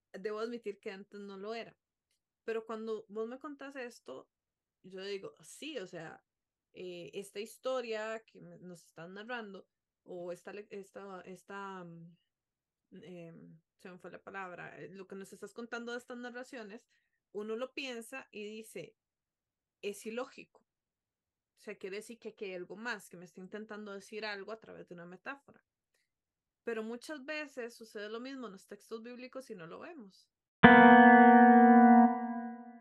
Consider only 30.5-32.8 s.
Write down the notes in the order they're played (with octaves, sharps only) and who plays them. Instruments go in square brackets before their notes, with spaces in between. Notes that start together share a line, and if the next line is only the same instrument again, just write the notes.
[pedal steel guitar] A#3 B3